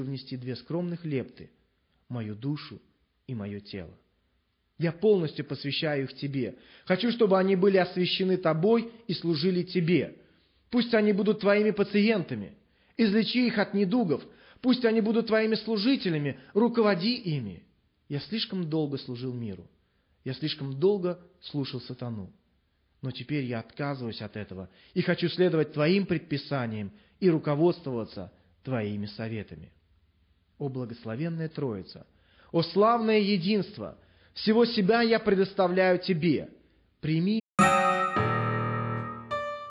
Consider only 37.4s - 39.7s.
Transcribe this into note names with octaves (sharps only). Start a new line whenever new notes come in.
F#3 F#4 G5 D#6 E6 A#6
D#1
D5